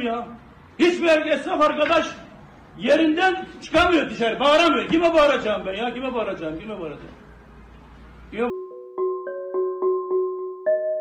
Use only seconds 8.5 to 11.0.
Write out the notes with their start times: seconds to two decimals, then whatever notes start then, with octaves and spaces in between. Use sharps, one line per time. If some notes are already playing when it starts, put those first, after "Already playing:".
Already playing: F#4
8.71 B4
8.98 F#4
9.27 C#5
9.54 F#4
9.82 F#4
10.11 F#4
10.39 F#4
10.66 A#4 D#5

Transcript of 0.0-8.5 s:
ya. Hiçbir esnaf arkadaş Yerinden çıkamıyor dışarı, bağıramıyor. Kime bağıracağım ben ya? Kime bağıracağım? Kime bağıracağım? Kime